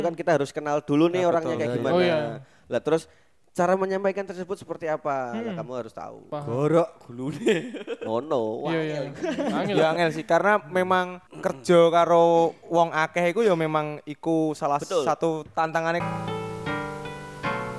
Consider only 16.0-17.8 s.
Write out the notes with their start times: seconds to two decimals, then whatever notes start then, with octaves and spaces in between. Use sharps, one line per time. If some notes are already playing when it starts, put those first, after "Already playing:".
Already playing: A2 E3 G3 G#4
16.28 A4
16.66 D3 G3 A#4
17.05 B4
17.43 B2 F#3 A3 F4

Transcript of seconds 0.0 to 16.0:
kan kita harus kenal dulu nih Nah, orangnya betul. kayak Iya, gimana. iya. Lah terus cara menyampaikan tersebut seperti apa? Lah kamu harus tahu. Paham. Gorok gulune. Ngono. Wah. Angel. Ya angel sih karena memang kerja karo wong akeh iku ya memang iku salah Betul. satu tantangannya